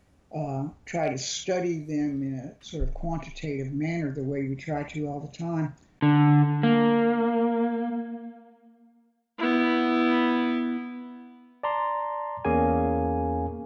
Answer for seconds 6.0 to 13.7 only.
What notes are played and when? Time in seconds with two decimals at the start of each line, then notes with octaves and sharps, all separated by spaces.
6.02 D3
6.63 A#3
9.39 B3 E4
11.63 D5 A5 A#5 C6
12.45 E2 A#3 C#4 G#4 F5 G#5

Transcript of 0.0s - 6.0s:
uh, try to study them in a sort of quantitative manner the way we try to all the time,